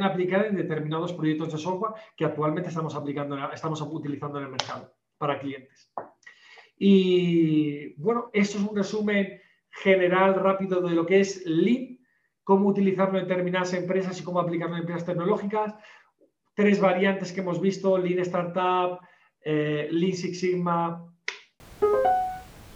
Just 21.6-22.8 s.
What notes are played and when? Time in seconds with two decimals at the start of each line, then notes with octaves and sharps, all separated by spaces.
21.82 G#4
21.93 C5
22.05 F#5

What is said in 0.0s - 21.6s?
aplicar en determinados proyectos de software que actualmente estamos, aplicando, estamos utilizando en el mercado para clientes. Y bueno, esto es un resumen general rápido de lo que es Lean, cómo utilizarlo en determinadas empresas y cómo aplicarlo en empresas tecnológicas. Tres variantes que hemos visto, Lean Startup, eh, Lean Six Sigma